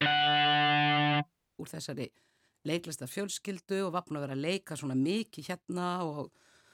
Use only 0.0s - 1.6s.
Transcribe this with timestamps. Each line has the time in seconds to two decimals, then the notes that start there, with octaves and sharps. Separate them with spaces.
0.01 D3 F#5